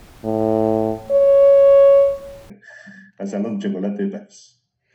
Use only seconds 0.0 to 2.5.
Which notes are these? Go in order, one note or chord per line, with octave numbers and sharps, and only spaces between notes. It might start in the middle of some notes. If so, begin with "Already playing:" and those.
A2
C#5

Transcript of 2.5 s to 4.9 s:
al Salón Chocolate de París.